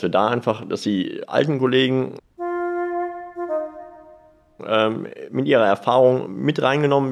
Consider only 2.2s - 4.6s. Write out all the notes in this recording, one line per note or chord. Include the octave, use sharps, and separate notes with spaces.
F4
F4
D#4